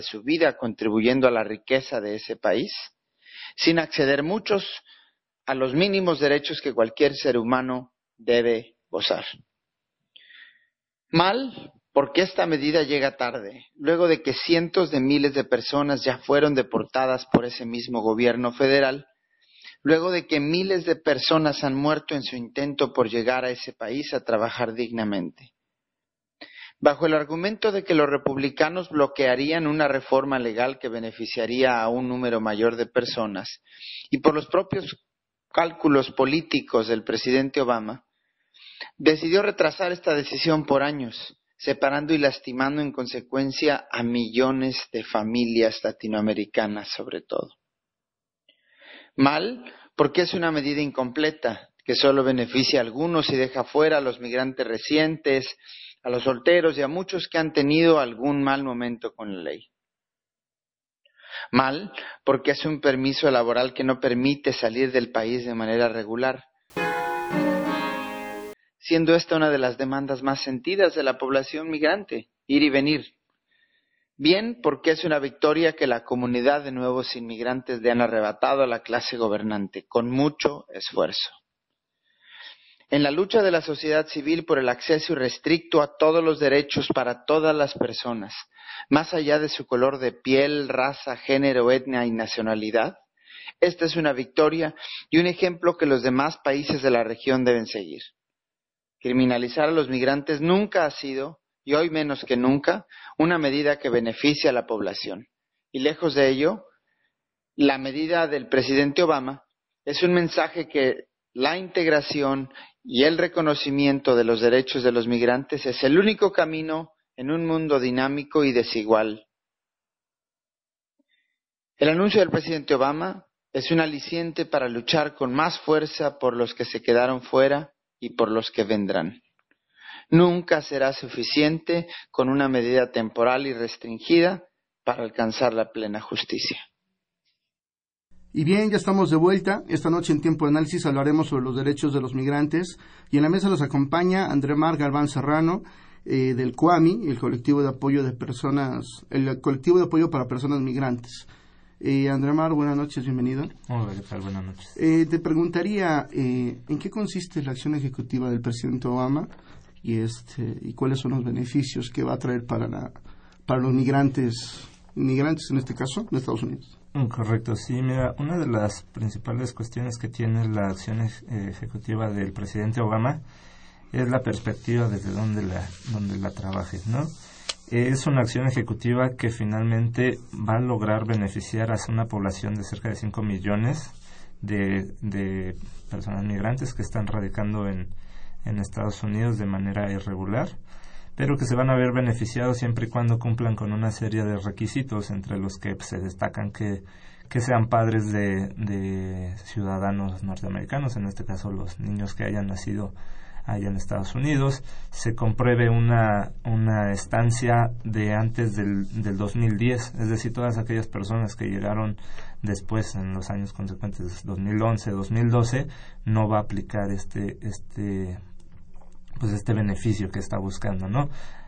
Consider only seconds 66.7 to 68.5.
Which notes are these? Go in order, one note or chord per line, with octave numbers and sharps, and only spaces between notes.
F4 G#4 B4
D#2 F#3 D4
G#3 C4 D#4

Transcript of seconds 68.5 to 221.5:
siendo esta una de las demandas más sentidas de la población migrante, ir y venir. Bien, porque es una victoria que la comunidad de nuevos inmigrantes le han arrebatado a la clase gobernante, con mucho esfuerzo. En la lucha de la sociedad civil por el acceso irrestricto a todos los derechos para todas las personas, más allá de su color de piel, raza, género, etnia y nacionalidad, esta es una victoria y un ejemplo que los demás países de la región deben seguir. Criminalizar a los migrantes nunca ha sido, y hoy menos que nunca, una medida que beneficia a la población. Y lejos de ello, la medida del presidente Obama es un mensaje que la integración y el reconocimiento de los derechos de los migrantes es el único camino en un mundo dinámico y desigual. El anuncio del presidente Obama es un aliciente para luchar con más fuerza por los que se quedaron fuera y por los que vendrán. Nunca será suficiente con una medida temporal y restringida para alcanzar la plena justicia. Y bien, ya estamos de vuelta. Esta noche en Tiempo de Análisis hablaremos sobre los derechos de los migrantes. Y en la mesa nos acompaña André Mar Galván Serrano, eh, del CUAMI, el colectivo de apoyo de personas, el colectivo de apoyo para personas migrantes. Eh, André Mar, buenas noches, bienvenido. Hola, ¿qué tal? Buenas noches. Eh, te preguntaría, eh, ¿en qué consiste la acción ejecutiva del presidente Obama y, este, y cuáles son los beneficios que va a traer para, la, para los migrantes, migrantes en este caso, de Estados Unidos? Mm, correcto, sí, mira, una de las principales cuestiones que tiene la acción ejecutiva del presidente Obama es la perspectiva desde donde la, donde la trabajes, ¿no? Es una acción ejecutiva que finalmente va a lograr beneficiar a una población de cerca de 5 millones de, de personas migrantes que están radicando en, en Estados Unidos de manera irregular, pero que se van a ver beneficiados siempre y cuando cumplan con una serie de requisitos, entre los que se destacan que, que sean padres de, de ciudadanos norteamericanos, en este caso los niños que hayan nacido allá en Estados Unidos, se compruebe una, una estancia de antes del, del 2010, es decir, todas aquellas personas que llegaron después en los años consecuentes, 2011, 2012, no va a aplicar este, este, pues este beneficio que está buscando, ¿no?